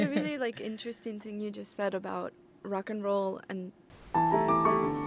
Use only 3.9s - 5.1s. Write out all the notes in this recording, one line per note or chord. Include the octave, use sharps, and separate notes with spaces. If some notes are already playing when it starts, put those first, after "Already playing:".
E3 A5
A3 E4 G4 A#5
E3 D6
A3 E4 G4 C#6
D3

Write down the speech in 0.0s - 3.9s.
a really like interesting thing you just said about rock and roll and